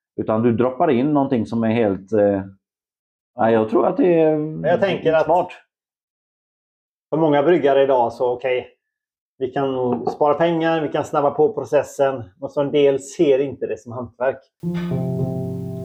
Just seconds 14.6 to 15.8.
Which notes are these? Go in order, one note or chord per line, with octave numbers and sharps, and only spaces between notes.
F3
C3
C3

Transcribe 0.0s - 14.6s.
Utan du droppar in någonting som är helt... Eh... Nej, jag tror att det är jag tänker att- smart. För många bryggare idag så okej, vi kan spara pengar, vi kan snabba på processen. Och så en del ser inte det som hantverk.